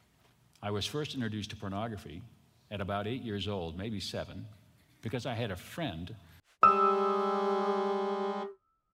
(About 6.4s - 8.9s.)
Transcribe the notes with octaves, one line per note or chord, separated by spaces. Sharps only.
G3 G#3 G4 D#6 E6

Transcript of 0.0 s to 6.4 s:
I was first introduced to pornography at about eight years old, maybe seven, because I had a friend